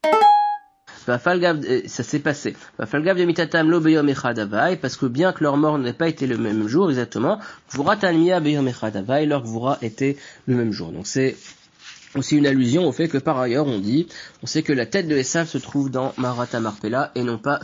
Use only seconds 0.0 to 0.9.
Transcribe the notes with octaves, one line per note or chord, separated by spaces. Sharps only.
D#4
A4
G#5